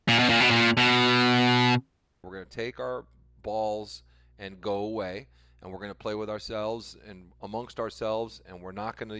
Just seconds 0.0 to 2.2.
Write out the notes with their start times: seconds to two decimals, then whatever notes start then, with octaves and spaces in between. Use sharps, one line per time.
0.08 A#2
0.19 B2
0.29 A#2
0.40 B2
0.51 A#2
0.77 B2